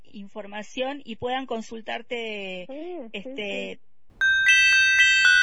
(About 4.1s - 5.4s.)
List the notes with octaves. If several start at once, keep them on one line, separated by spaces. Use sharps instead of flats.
G6
B6 E7 G7
G6
B6 E7 G7
F#6